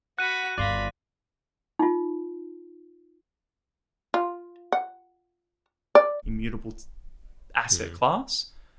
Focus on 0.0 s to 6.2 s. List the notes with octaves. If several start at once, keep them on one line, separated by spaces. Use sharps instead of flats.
F#4 F#5 B5 F#6 D#7
G1 D#2 D5 F5 B5 C6 A#6
D#4 F4
F4
F#5
D5